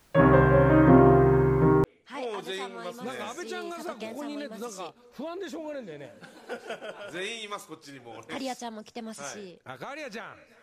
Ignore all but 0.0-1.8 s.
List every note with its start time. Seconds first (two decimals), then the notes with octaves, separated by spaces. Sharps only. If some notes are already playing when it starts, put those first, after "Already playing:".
0.15 C2 C3 D#3 C#5
0.33 C5
0.51 C#4
0.70 D#4
0.87 C2 C3 D#3 F4
1.61 C3 D#3